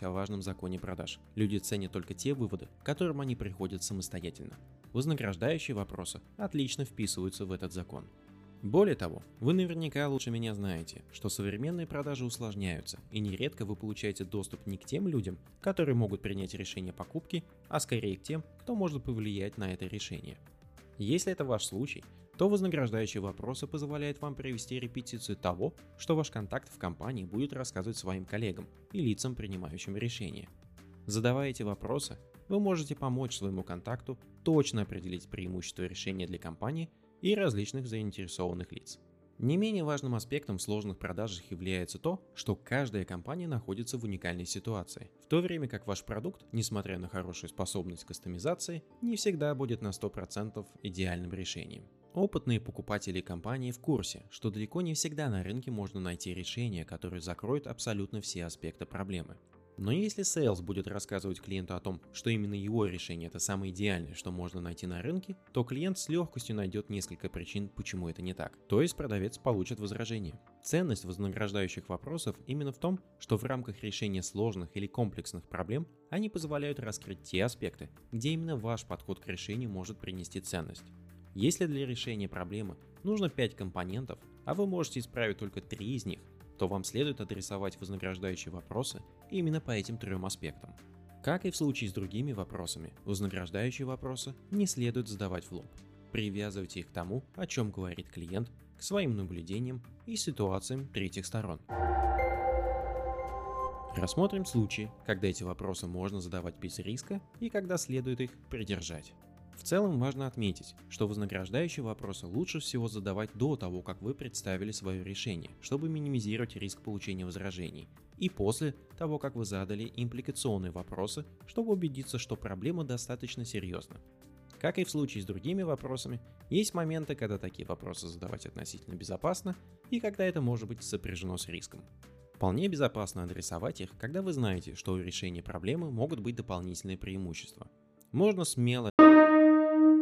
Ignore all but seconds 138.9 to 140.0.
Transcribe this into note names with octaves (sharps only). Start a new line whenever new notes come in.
D#4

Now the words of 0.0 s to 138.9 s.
о важном законе продаж. Люди ценят только те выводы, к которым они приходят самостоятельно. Вознаграждающие вопросы отлично вписываются в этот закон. Более того, вы наверняка лучше меня знаете, что современные продажи усложняются, и нередко вы получаете доступ не к тем людям, которые могут принять решение покупки, а скорее к тем, кто может повлиять на это решение. Если это ваш случай, то вознаграждающие вопросы позволяют вам провести репетицию того, что ваш контакт в компании будет рассказывать своим коллегам и лицам, принимающим решения. Задавая эти вопросы, вы можете помочь своему контакту точно определить преимущества решения для компании и различных заинтересованных лиц. Не менее важным аспектом в сложных продажах является то, что каждая компания находится в уникальной ситуации, в то время как ваш продукт, несмотря на хорошую способность кастомизации, не всегда будет на 100% идеальным решением. Опытные покупатели компании в курсе, что далеко не всегда на рынке можно найти решение, которое закроет абсолютно все аспекты проблемы. Но если sales будет рассказывать клиенту о том, что именно его решение это самое идеальное, что можно найти на рынке, то клиент с легкостью найдет несколько причин, почему это не так. То есть продавец получит возражение. Ценность вознаграждающих вопросов именно в том, что в рамках решения сложных или комплексных проблем они позволяют раскрыть те аспекты, где именно ваш подход к решению может принести ценность. Если для решения проблемы нужно 5 компонентов, а вы можете исправить только 3 из них, то вам следует адресовать вознаграждающие вопросы именно по этим трем аспектам. Как и в случае с другими вопросами, вознаграждающие вопросы не следует задавать в лоб. Привязывайте их к тому, о чем говорит клиент, к своим наблюдениям и ситуациям третьих сторон. Рассмотрим случаи, когда эти вопросы можно задавать без риска и когда следует их придержать. В целом важно отметить, что вознаграждающие вопросы лучше всего задавать до того, как вы представили свое решение, чтобы минимизировать риск получения возражений, и после того, как вы задали импликационные вопросы, чтобы убедиться, что проблема достаточно серьезна. Как и в случае с другими вопросами, есть моменты, когда такие вопросы задавать относительно безопасно и когда это может быть сопряжено с риском. Вполне безопасно адресовать их, когда вы знаете, что у решения проблемы могут быть дополнительные преимущества– можно смело